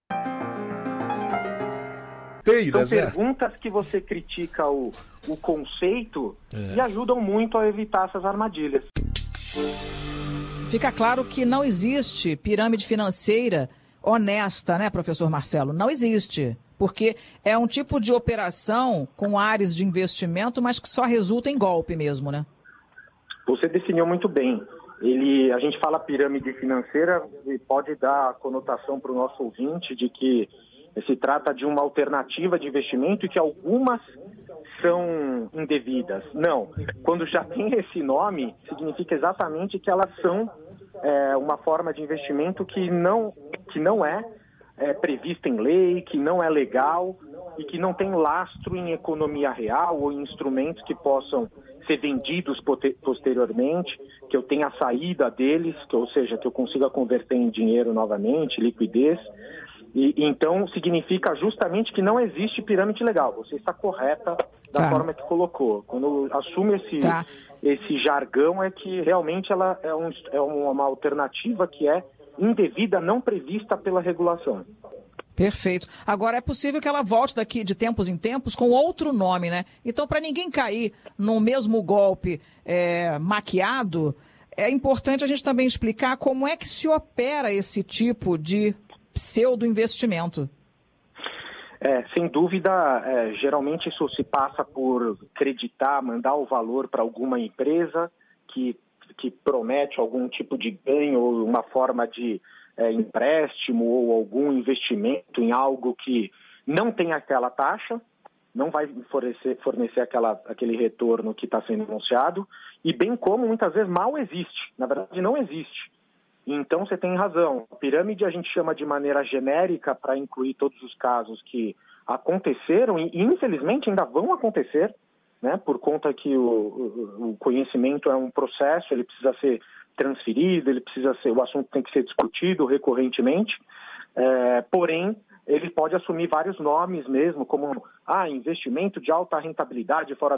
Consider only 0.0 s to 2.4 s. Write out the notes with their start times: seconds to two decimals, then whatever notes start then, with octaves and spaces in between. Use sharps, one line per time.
0.10 A#1 G5
0.25 C4
0.40 A#2
0.56 G#3
0.70 A#1
0.85 C4
1.00 A#2
1.10 G#5
1.15 G#3
1.21 G5
1.30 C2 F5
1.45 G3 D#5
1.60 C3 G#4